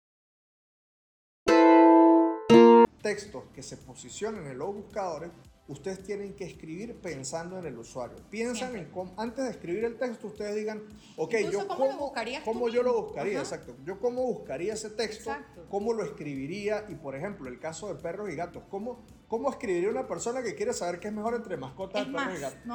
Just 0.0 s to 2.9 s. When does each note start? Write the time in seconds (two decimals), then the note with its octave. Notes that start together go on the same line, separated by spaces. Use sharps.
1.48 E4 A4 B4 C5
2.50 A#3 F4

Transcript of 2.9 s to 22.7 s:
textos que se posicionen en los buscadores, ustedes tienen que escribir pensando en el usuario. Piensan en cómo, antes de escribir el texto, ustedes digan, ok, yo cómo, lo buscarías cómo yo lo buscaría, exacto. Yo cómo buscaría ese texto, cómo lo escribiría y, por ejemplo, el caso de perros y gatos, cómo, cómo escribiría una persona que quiere saber qué es mejor entre mascotas, perros y gatos.